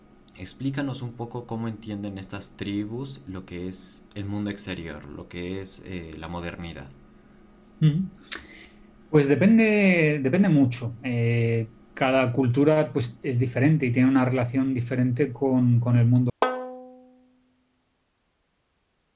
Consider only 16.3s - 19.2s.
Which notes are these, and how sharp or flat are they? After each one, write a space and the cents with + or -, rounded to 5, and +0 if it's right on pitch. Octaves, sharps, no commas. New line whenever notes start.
B3 +45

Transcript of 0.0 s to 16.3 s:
explícanos un poco cómo entienden estas tribus lo que es el mundo exterior, lo que es eh, la modernidad. Pues depende, depende mucho. Eh, cada cultura pues, es diferente y tiene una relación diferente con, con el mundo